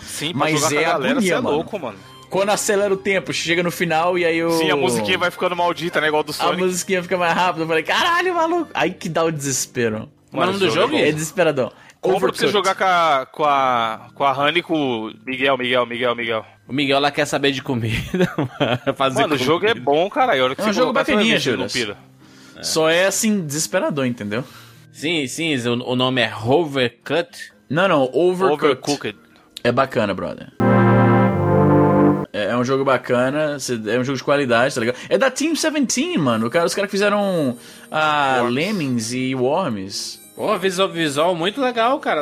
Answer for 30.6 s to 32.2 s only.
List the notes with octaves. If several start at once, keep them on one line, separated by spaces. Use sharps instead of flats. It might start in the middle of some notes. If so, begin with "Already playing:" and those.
Already playing: A#2 G3 C4
G2 D3 F3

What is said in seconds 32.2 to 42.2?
É, é um jogo bacana, é um jogo de qualidade, tá ligado? É da Team 17, mano. O cara, os caras que fizeram ah, Worms. Lemmings e Worms. Pô, visual, visual muito legal, cara.